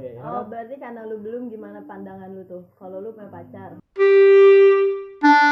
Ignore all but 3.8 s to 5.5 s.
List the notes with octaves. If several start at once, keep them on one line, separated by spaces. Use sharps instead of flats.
G4
D4